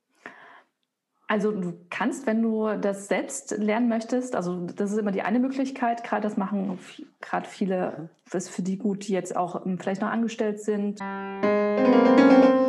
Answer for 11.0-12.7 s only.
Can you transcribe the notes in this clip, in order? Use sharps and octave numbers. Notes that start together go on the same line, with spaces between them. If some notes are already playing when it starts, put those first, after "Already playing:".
Already playing: G3
G#3
C4
B3
A#3
C4
C#4
C4
C4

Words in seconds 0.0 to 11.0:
Also du kannst, wenn du das selbst lernen möchtest, also das ist immer die eine Möglichkeit, gerade das machen gerade viele, das ist für die gut, die jetzt auch ähm, vielleicht noch angestellt sind,